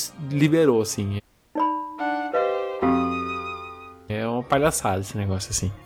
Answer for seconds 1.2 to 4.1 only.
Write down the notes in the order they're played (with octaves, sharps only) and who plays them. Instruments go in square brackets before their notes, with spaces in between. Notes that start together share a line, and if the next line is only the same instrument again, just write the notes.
[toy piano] D#4 D5 B5
[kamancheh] D4 F#5
[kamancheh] G4 C5 [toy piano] B4 D#5 F5
[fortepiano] F2 [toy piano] F#4 G4 F5 [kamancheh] D#6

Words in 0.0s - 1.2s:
liberou, assim.